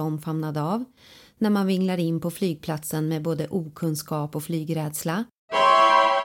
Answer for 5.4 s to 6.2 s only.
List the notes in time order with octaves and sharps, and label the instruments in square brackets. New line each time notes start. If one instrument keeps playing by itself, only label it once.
[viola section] C#5 E5 G5 B5 C6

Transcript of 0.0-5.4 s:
omfamnad av när man vinglar in på flygplatsen med både okunskap och flygrädsla